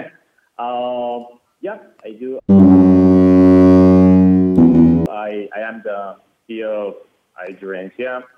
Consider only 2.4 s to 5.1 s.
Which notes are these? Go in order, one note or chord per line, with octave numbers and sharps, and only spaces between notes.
G2
F#2
E2
E2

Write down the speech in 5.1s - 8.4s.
I, I am the CEO of iGerencia.